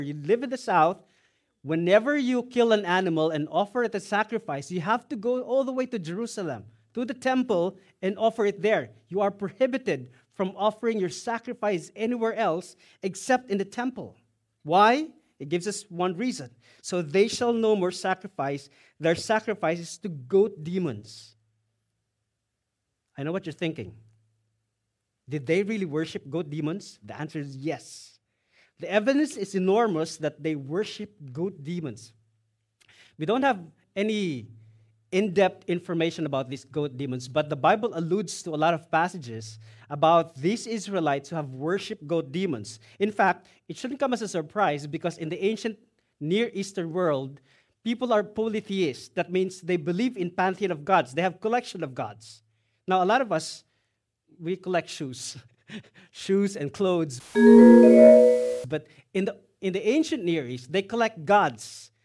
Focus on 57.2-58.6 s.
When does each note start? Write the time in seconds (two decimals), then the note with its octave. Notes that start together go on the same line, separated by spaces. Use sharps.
57.35 A#3 G#4
57.47 A#4
57.58 F4 B4
57.81 A#3 D#5
57.90 C#5
57.97 B4